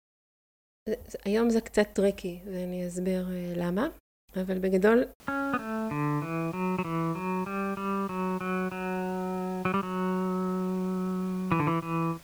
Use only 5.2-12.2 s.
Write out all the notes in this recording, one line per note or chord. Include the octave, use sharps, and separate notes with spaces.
C#4
B3
A3
D3
E3
F#3
F#3
E3
F#3
G3
G3
F#3
F#3
F#3
F#3
G3
F#3
E3
D3
E3
E3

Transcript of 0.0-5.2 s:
היום זה קצת טריקי, ואני אסביר למה, אבל בגדול